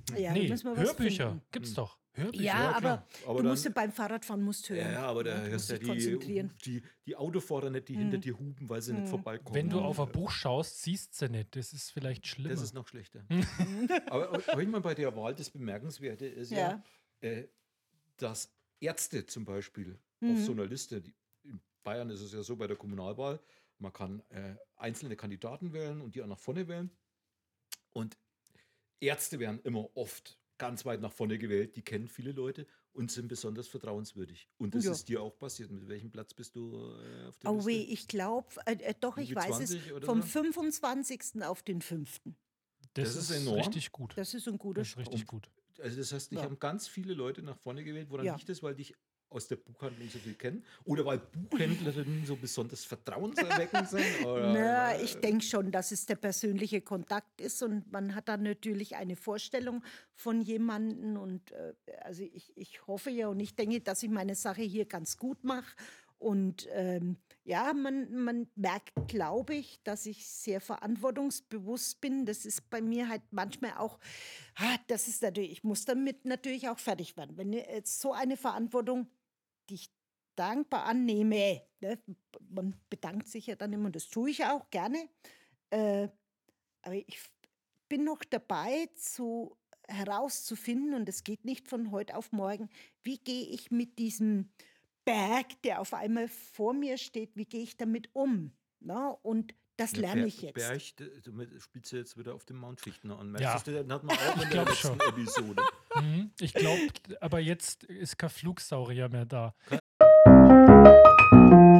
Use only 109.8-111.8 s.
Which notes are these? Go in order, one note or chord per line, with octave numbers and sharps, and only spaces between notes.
D#5
C2
C4
C#2
D#5
D#6
D#7
B1
F3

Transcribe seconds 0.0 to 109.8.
Ja, nee, was Hörbücher finden. gibt's doch. Hörbücher. ja, aber klar. Aber du dann- musst ja beim Fahrradfahren musst hören. Ja, ja, aber da du hörst musst ja. Hm. die, die, die Autofahrer nicht, die hinter dir hupen, weil sie nicht vorbeikommen. Wenn du auf ein Buch schaust, siehst du nicht. Das ist vielleicht schlimmer. Das ist noch schlechter. aber aber ich bei der Wahl, das Bemerkenswerte ist ja, äh, dass Ärzte zum Beispiel Mhm. auf so einer Liste, die, in Bayern ist es ja so bei der Kommunalwahl, man kann äh, einzelne Kandidaten wählen und die auch nach vorne wählen. Und Ärzte werden immer oft ganz weit nach vorne gewählt, die kennen viele Leute und sind besonders vertrauenswürdig. Und das Ja. ist dir auch passiert. Mit welchem Platz bist du äh, auf der Oh Liste? weh, ich glaube, äh, äh, doch, ich weiß 20 es, vom so? 25. auf den 5. das, das ist enorm. richtig gut. Das ist ein guter Das ist richtig Und- gut. Also das heißt, dich Ja. haben ganz viele Leute nach vorne gewählt. Woran Ja. liegt das? Weil dich aus der Buchhandlung so viel kennen? Oder weil Buchhändlerinnen so besonders vertrauenserweckend sind? Oder, Na, ich denke schon, dass es der persönliche Kontakt ist und man hat dann natürlich eine Vorstellung von jemandem und äh, also ich, ich hoffe ja und ich denke, dass ich meine Sache hier ganz gut mache und ähm, ja, man, man merkt, glaube ich, dass ich sehr verantwortungsbewusst bin. Das ist bei mir halt manchmal auch, ah, das ist natürlich, ich muss damit natürlich auch fertig werden. Wenn jetzt so eine Verantwortung, die ich dankbar annehme. Ne? Man bedankt sich ja dann immer und das tue ich auch gerne. Äh, aber ich bin noch dabei, zu, herauszufinden, und es geht nicht von heute auf morgen, wie gehe ich mit diesem Berg, der auf einmal vor mir steht, wie gehe ich damit um? Na? Und das lerne ich jetzt. Berg, du spielst du jetzt wieder auf dem Mount Fichtner an. Ja. Merkst du, den hat man auch in der letzten schon. Episode. Mhm. Ich glaube, aber jetzt ist kein Flugsaurier mehr da.